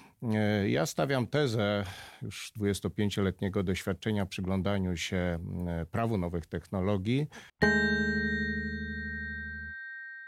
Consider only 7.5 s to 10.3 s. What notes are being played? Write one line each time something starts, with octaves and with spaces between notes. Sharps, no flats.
D#2 G#3 A3 G6 A#6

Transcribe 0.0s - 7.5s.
E, ja stawiam tezę już 25-letniego doświadczenia przyglądaniu się e, prawu nowych technologii,